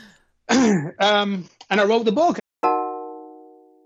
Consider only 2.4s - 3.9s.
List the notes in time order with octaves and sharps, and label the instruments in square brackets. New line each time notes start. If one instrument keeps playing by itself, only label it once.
[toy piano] D#4 F#4 A#4 D#5 F#5 A5